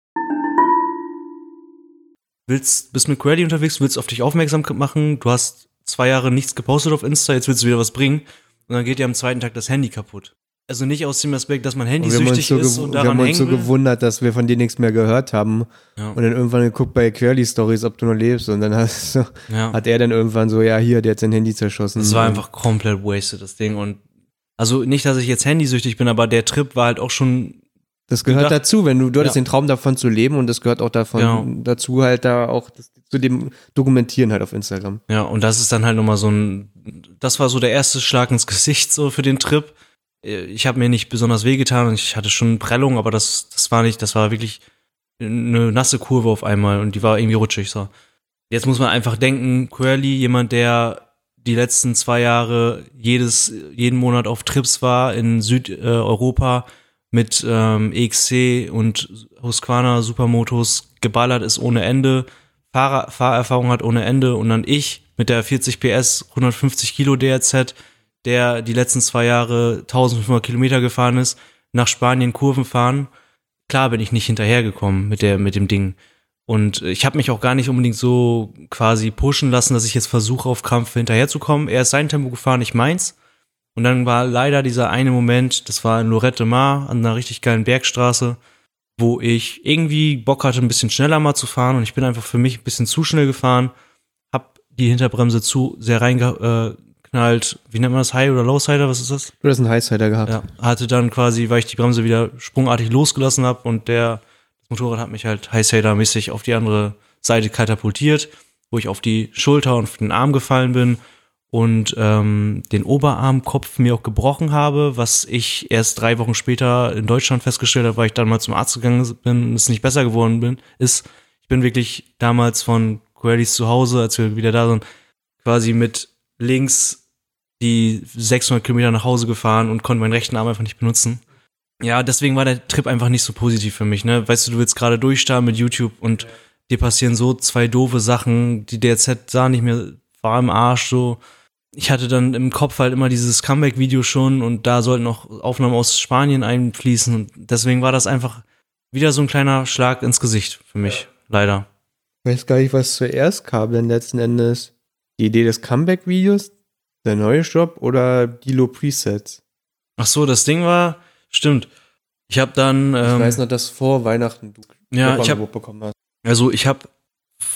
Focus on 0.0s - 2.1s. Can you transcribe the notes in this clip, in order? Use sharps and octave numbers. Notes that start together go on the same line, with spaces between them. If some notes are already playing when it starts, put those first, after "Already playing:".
E4
D4
E4
F4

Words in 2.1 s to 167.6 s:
willst, bist mit Query unterwegs, willst auf dich aufmerksam machen, du hast zwei Jahre nichts gepostet auf Insta, jetzt willst du wieder was bringen und dann geht dir am zweiten Tag das Handy kaputt. Also nicht aus dem Aspekt, dass man wir handysüchtig so, ist und wir daran haben uns so gewundert, dass wir von dir nichts mehr gehört haben. Ja. Und dann irgendwann geguckt bei Querly Stories, ob du noch lebst. Und dann hast Ja. hat er dann irgendwann so, ja, hier, der hat sein Handy zerschossen. Das war einfach komplett wasted, das Ding. Und also nicht, dass ich jetzt handysüchtig bin, aber der Trip war halt auch schon, Das gehört gedacht- dazu, wenn du, du hattest Ja. den Traum davon zu leben und das gehört auch davon Genau. dazu, halt da auch das, zu dem Dokumentieren halt auf Instagram. ja, und das ist dann halt nochmal so ein, das war so der erste Schlag ins Gesicht so für den Trip. Ich habe mir nicht besonders wehgetan und ich hatte schon Prellung, aber das, das war nicht, das war wirklich eine nasse Kurve auf einmal und die war irgendwie rutschig so. Jetzt muss man einfach denken, Querly, jemand, der die letzten zwei Jahre jedes, jeden Monat auf Trips war in Südeuropa mit ähm, EXC und Husqvarna Supermotos geballert ist ohne Ende, Fahrer, Fahrerfahrung hat ohne Ende und dann ich mit der 40 PS 150 Kilo DRZ, der die letzten zwei Jahre 1500 Kilometer gefahren ist, nach Spanien Kurven fahren. Klar bin ich nicht hinterhergekommen mit der mit dem Ding. Und ich habe mich auch gar nicht unbedingt so quasi pushen lassen, dass ich jetzt versuche, auf Krampf hinterherzukommen. Er ist sein Tempo gefahren, ich meins. Und dann war leider dieser eine Moment, das war in Lorette Mar an einer richtig geilen Bergstraße, wo ich irgendwie Bock hatte, ein bisschen schneller mal zu fahren. Und ich bin einfach für mich ein bisschen zu schnell gefahren, hab die Hinterbremse zu sehr reingeknallt. Wie nennt man das? High oder Lowsider? Was ist das? Du hast einen Highsider gehabt. Ja, hatte dann quasi, weil ich die Bremse wieder sprungartig losgelassen habe und der das Motorrad hat mich halt Highsailor-mäßig auf die andere Seite katapultiert, wo ich auf die Schulter und auf den Arm gefallen bin und ähm, den Oberarmkopf mir auch gebrochen habe, was ich erst drei Wochen später in Deutschland festgestellt habe, weil ich dann mal zum Arzt gegangen bin und es nicht besser geworden bin, ist, ich bin wirklich damals von Coelis zu Hause, als wir wieder da sind, quasi mit links die 600 Kilometer nach Hause gefahren und konnte meinen rechten Arm einfach nicht benutzen. Ja, deswegen war der Trip einfach nicht so positiv für mich, ne? Weißt du, du willst gerade durchstarten mit YouTube und dir passieren so zwei doofe Sachen, die DRZ sah nicht mehr, war im Arsch so. Ich hatte dann im Kopf halt immer dieses Comeback-Video schon und da sollten auch Aufnahmen aus Spanien einfließen und deswegen war das einfach wieder so ein kleiner Schlag ins Gesicht für mich, leider. Ich weiß gar nicht, was zuerst kam, denn letzten Endes die Idee des Comeback-Videos, der neue Job oder Dilo Presets. Ach so, das Ding war, stimmt. Ich habe dann, Ich ähm, weiß noch, dass vor Weihnachten du ja, ich habe Jobangebot bekommen hast. Also ich habe